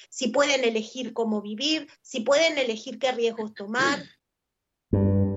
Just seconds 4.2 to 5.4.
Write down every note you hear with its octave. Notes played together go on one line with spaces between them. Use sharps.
G2